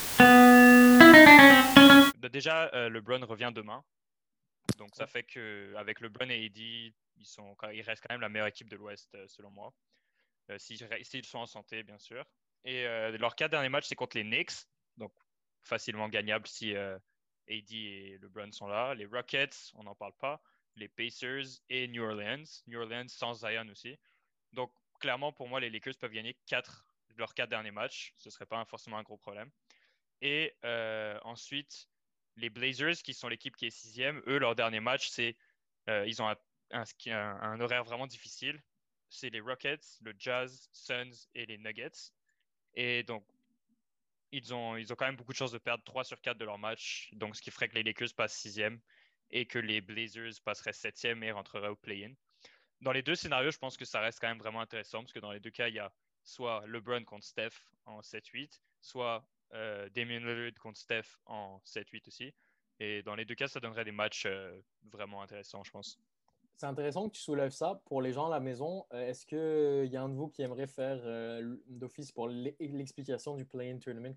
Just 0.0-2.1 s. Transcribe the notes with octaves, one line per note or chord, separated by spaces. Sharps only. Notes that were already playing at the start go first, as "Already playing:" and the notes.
B3
E4
D#4
D4
C#4
C4
C#4
C#4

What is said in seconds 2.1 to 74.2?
Déjà, euh, LeBron revient demain. Donc, ça fait qu'avec LeBron et Eddie, ils, sont... ils restent quand même la meilleure équipe de l'Ouest, euh, selon moi. Euh, s'ils sont en santé, bien sûr. Et leurs quatre derniers matchs, c'est contre les Knicks. Donc, facilement gagnable si Eddie et LeBron sont là. Les Rockets, on n'en parle pas. Les Pacers et New Orleans. New Orleans sans Zion aussi. Donc, clairement, pour moi, les Lakers peuvent gagner quatre, leurs quatre derniers matchs. Ce ne serait pas forcément un gros problème. Et euh, ensuite, les Blazers, qui sont l'équipe qui est sixième, eux, leur dernier match, c'est euh, ils ont un, horaire vraiment difficile. C'est les Rockets, le Jazz, Suns et les Nuggets. Et donc, ils ont, ils ont quand même beaucoup de chances de perdre 3 sur 4 de leur match. Donc, ce qui ferait que les Lakers passent sixième et que les Blazers passeraient septième et rentreraient au play-in. Dans les deux scénarios, je pense que ça reste quand même vraiment intéressant parce que dans les deux cas, il y a soit LeBron contre Steph en 7-8, soit Damien Lillard contre Steph en 7-8 aussi. Et dans les deux cas, ça donnerait des matchs euh, vraiment intéressants, je pense. C'est intéressant que tu soulèves ça. Pour les gens à la maison, euh, est-ce qu'il y a un de vous qui aimerait faire d'office pour l'explication du Play-in Tournament?